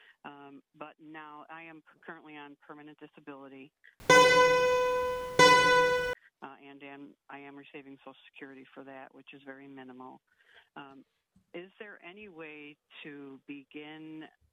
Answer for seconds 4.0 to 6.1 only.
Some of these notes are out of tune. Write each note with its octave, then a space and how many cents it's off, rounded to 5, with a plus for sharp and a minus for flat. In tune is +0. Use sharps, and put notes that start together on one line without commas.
B4 +25
B4 +10